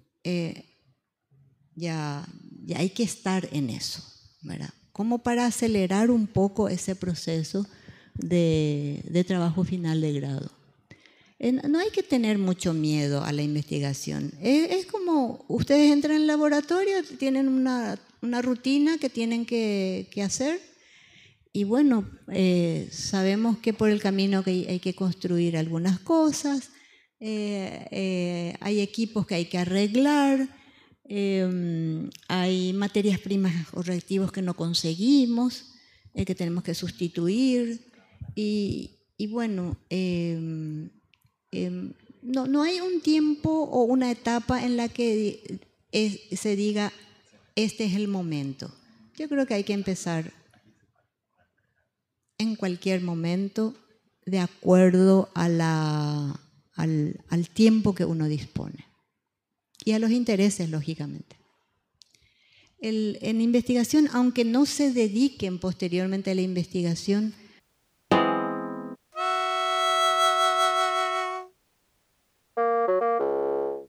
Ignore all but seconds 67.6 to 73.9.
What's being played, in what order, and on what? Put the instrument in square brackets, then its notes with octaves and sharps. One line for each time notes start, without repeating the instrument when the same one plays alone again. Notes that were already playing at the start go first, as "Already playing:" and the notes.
[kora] E3 G#3 B3 C4
[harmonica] F#4 E5
[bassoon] A#3
F#3
A#3
C#2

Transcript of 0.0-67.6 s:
eh, ya, ya hay que estar en eso, ¿verdad? Como para acelerar un poco ese proceso de trabajo final de grado. No hay que tener mucho miedo a la investigación. Es, es como ustedes entran el laboratorio, tienen una, una rutina que tienen que, hacer y bueno, eh, sabemos que por el camino que hay que construir algunas cosas, eh, eh, hay equipos que hay que arreglar, eh, hay materias primas o reactivos que no conseguimos, eh, que tenemos que sustituir. Y bueno, em, no, no, hay un tiempo o una etapa en la que se diga, este es el momento. Yo creo que hay que empezar en cualquier momento de acuerdo al, al, tiempo que uno dispone y a los intereses, lógicamente. En investigación, aunque no se dediquen posteriormente a la investigación,